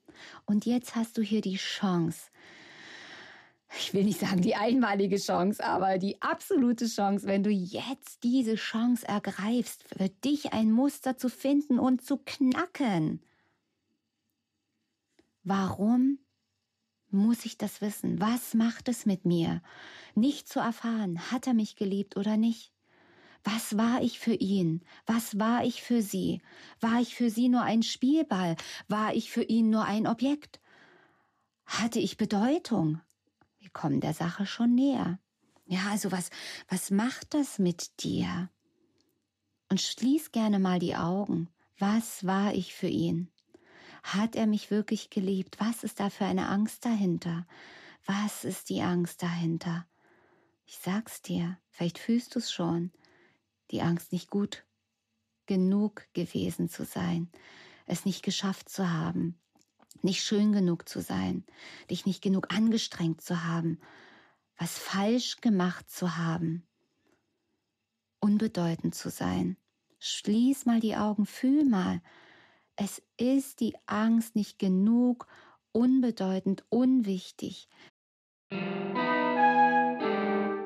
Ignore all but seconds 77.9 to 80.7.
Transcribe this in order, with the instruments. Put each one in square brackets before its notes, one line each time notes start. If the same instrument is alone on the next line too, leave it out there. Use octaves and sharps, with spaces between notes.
[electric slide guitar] F3 G3
[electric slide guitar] B3 E4 [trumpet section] D#4 B5
[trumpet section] G#5
[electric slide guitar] G#3 D4 D#4 [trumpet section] G4 A4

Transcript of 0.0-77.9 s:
Und jetzt hast du hier die Chance, ich will nicht sagen die einmalige Chance, aber die absolute Chance, wenn du jetzt diese Chance ergreifst, für dich ein Muster zu finden und zu knacken. Warum muss ich das wissen? Was macht es mit mir? Nicht zu erfahren, hat er mich geliebt oder nicht? Was war ich für ihn? Was war ich für sie? War ich für sie nur ein Spielball? War ich für ihn nur ein Objekt? Hatte ich Bedeutung? Wir kommen der Sache schon näher. Ja, also was, was macht das mit dir? Und schließ gerne mal die Augen. Was war ich für ihn? Hat er mich wirklich geliebt? Was ist da für eine Angst dahinter? Was ist die Angst dahinter? Ich sag's dir, vielleicht fühlst du's schon. Die Angst, nicht gut genug gewesen zu sein, es nicht geschafft zu haben, nicht schön genug zu sein, dich nicht genug angestrengt zu haben, was falsch gemacht zu haben, unbedeutend zu sein. Schließ mal die Augen, fühl mal. Es ist die Angst, nicht genug, unbedeutend, unwichtig,